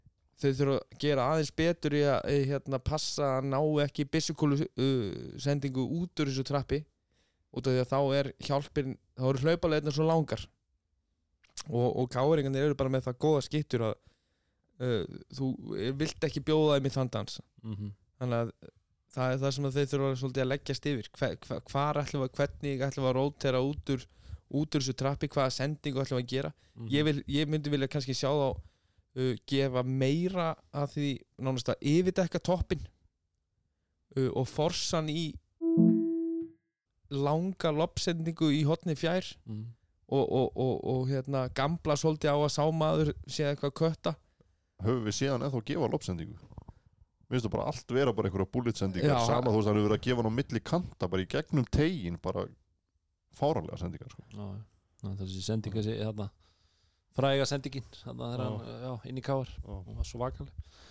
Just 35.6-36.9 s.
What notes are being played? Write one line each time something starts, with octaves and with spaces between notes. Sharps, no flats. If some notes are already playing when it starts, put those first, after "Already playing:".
Already playing: E4
F3 A3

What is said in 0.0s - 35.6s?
þau þurfa að gera aðeins betur í að hérna, passa að ná ekki byssukúlu uh, sendingu út úr þessu trappi. Út af því að þá er hjálpin þá eru hlaupalegna svo langar. Og, og káringarnir eru bara með það góða skittur að uh, þú vilt ekki bjóða þeim í þann dans. Mm -hmm. þannig að það er það sem að þeir þurfa að leggjast yfir hver, hver, hvar ætlum við, hvernig ætlum við að rótera út úr, út úr þessu trappi hvaða sendingu ætlum við að gera? Mhm. ég, vil, ég myndi vilja kannski sjá þá uh, gefa meira að því nánast að yfirdekka toppin uh, og forsan í